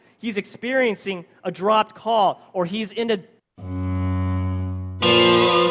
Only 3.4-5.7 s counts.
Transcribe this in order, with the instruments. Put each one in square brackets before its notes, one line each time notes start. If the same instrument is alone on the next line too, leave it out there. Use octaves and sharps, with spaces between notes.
[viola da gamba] F#2
[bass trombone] A#2 [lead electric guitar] F3 [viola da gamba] B4